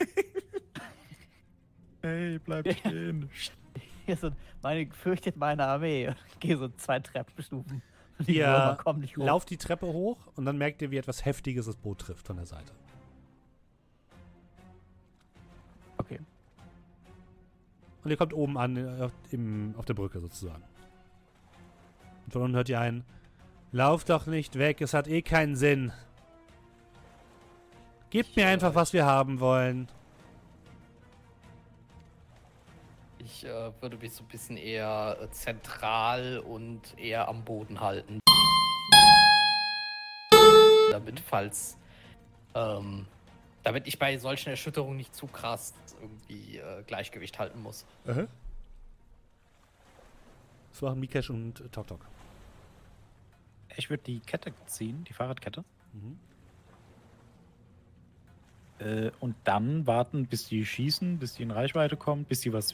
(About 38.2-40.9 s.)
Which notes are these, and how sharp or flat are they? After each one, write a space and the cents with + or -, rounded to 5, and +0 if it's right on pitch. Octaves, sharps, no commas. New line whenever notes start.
C6 +0
G#5 +5
A4 -15